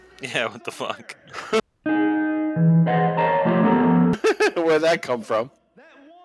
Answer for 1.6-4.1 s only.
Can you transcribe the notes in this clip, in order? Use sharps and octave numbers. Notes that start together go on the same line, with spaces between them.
D#4 G#4
E3
G#4 B4 C5 D#5 F#5
A#4 C#5 D#5 A5 A#5
F3 A3 F4 G4 C#5
F3 B3 C#4 A4 A#4 A#5